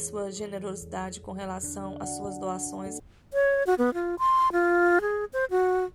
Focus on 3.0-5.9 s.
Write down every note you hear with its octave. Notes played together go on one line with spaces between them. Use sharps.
C#5
F#4
B3
F4
C6
F4
G#4
C5
F#4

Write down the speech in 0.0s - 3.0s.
sua generosidade com relação às suas doações